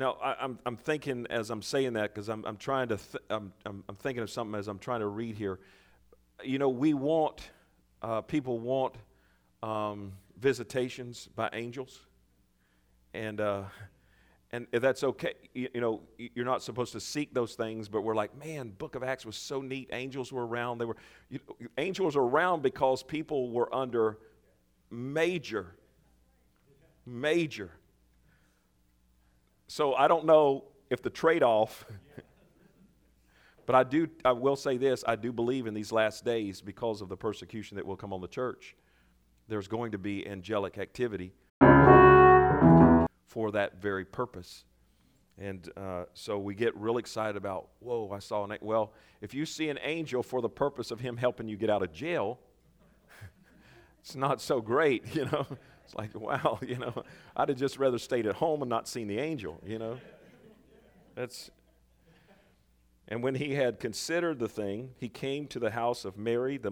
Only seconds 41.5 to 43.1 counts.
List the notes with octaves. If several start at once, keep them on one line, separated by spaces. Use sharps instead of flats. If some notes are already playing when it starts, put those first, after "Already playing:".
C#2 C#3
D3
C#2 C#3 F#4
D3
E2 E3
E2 E3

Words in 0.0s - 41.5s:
Now, I, am I'm, I'm thinking as I'm saying that because I'm, I'm trying to, th- I'm, I'm, I'm, thinking of something as I'm trying to read here. You know, we want, uh, people want um, visitations by angels. And, uh, and that's okay, you, you, know, you're not supposed to seek those things, but we're like, man, Book of Acts was so neat. Angels were around. They were, you, angels were around because people were under major, major. So I don't know if the trade-off, but I do. I will say this: I do believe in these last days because of the persecution that will come on the church. There's going to be angelic activity